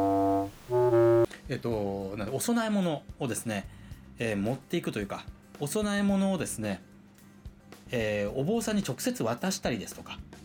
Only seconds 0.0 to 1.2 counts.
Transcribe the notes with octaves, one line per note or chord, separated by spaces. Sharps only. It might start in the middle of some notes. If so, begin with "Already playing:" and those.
Already playing: G2
B2
A#2